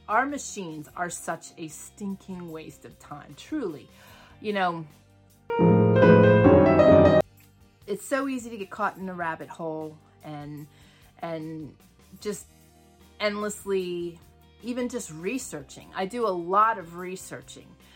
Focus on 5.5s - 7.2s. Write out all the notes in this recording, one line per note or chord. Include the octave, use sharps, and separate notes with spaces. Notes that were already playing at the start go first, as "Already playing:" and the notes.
Already playing: A#4
A2 F3 G#3
C5
A2 F3 G#3 B4
C5
F#2 D#3 G3 C4 C#5
E5
D#5
F#2 D#3 G3 C4 D5
D#5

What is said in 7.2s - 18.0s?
it's so easy to get caught in a rabbit hole and and just endlessly even just researching. I do a lot of researching